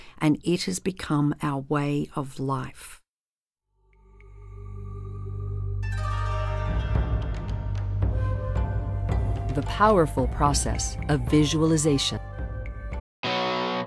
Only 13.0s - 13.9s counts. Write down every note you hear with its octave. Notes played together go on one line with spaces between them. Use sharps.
B2 F#3